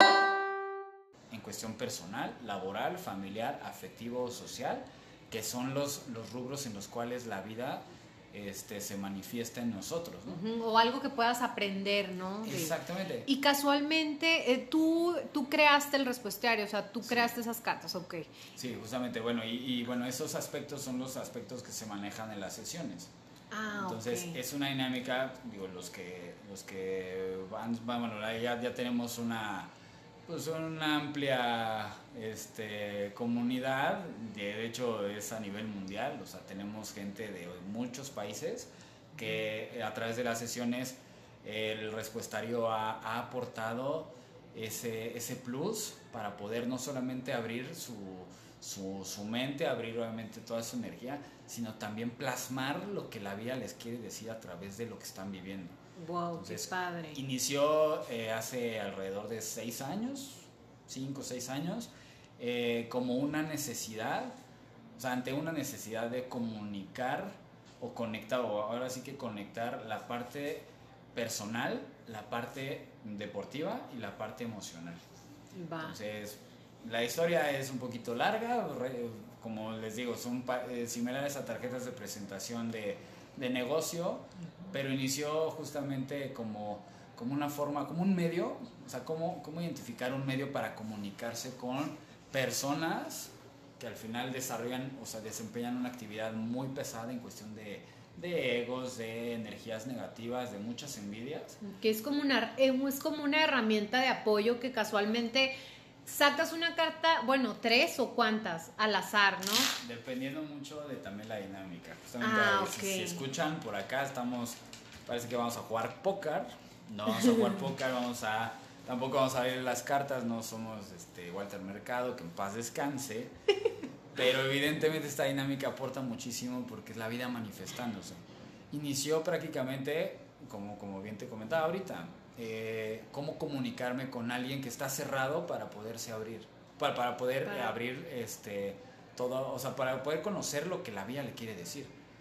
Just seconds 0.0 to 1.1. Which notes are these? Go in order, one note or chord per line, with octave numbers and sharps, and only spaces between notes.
G4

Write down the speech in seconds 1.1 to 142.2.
en cuestión personal, laboral, familiar, afectivo o social, que son los, los rubros en los cuales la vida este, se manifiesta en nosotros, ¿no? O algo que puedas aprender, ¿no? Exactamente. Y casualmente eh, tú, tú creaste el respuestario, o sea, tú creaste esas cartas, ok. Sí, justamente, bueno, y, bueno, esos aspectos son los aspectos que se manejan en las sesiones. Ah, Entonces es una dinámica, digo, los que, los que van, bueno, ya, ya tenemos una, pues una amplia este, comunidad, de hecho es a nivel mundial, o sea, tenemos gente de muchos países que a través de las sesiones el respuestario ha, aportado ese, ese, plus para poder no solamente abrir su, su, su, mente, abrir obviamente toda su energía, sino también plasmar lo que la vida les quiere decir a través de lo que están viviendo. Wow, qué padre. Inició eh, hace alrededor de seis años, cinco o seis años, eh, como una necesidad, o sea, ante una necesidad de comunicar o conectar, o ahora sí que conectar la parte personal, la parte deportiva y la parte emocional. Entonces, la historia es un poquito larga, como les digo, son eh, similares a tarjetas de presentación de de negocio, pero inició justamente como, como una forma, como un medio, o sea, cómo, cómo identificar un medio para comunicarse con personas que al final desarrollan, o sea, desempeñan una actividad muy pesada en cuestión de, de egos, de energías negativas, de muchas envidias. Que es como una, es como una herramienta de apoyo que casualmente sacas una carta, bueno, tres o cuántas, al azar, ¿no? Dependiendo mucho de también la dinámica. Justamente Ah, si- escuchan por acá, estamos, parece que vamos a jugar póker. No vamos a jugar póker, vamos a, tampoco vamos a ver las cartas, no somos este, Walter Mercado, que en paz descanse. Pero evidentemente esta dinámica aporta muchísimo porque es la vida manifestándose. Inició prácticamente, como, como bien te comentaba ahorita, eh, cómo comunicarme con alguien que está cerrado para poderse abrir, para, para poder Para- abrir este, todo, o sea, para poder conocer lo que la vida le quiere decir.